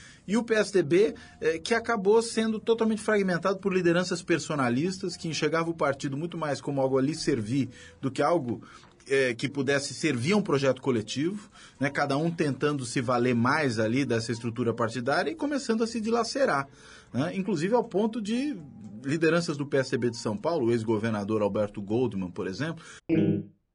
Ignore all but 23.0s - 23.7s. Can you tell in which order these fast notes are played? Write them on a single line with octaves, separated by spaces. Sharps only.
E3 D#3 G#2 G3